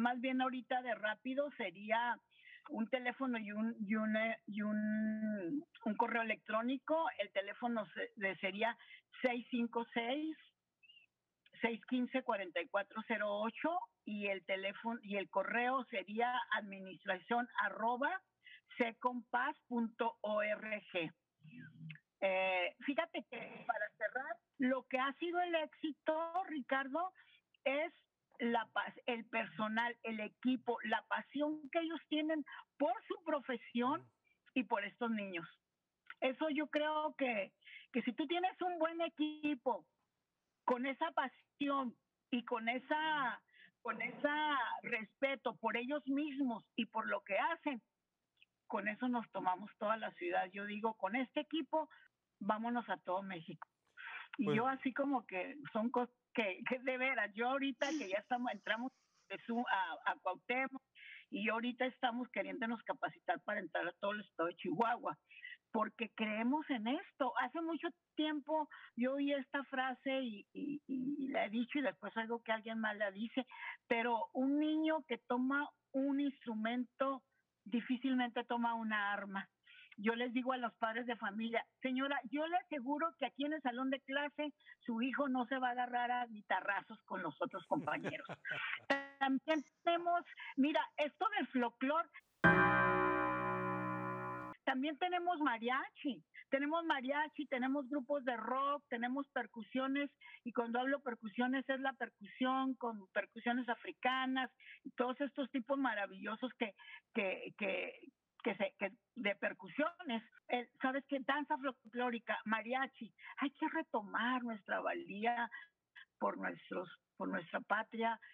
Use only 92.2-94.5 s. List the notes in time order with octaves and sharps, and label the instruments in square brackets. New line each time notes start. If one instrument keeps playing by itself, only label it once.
[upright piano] B1 G6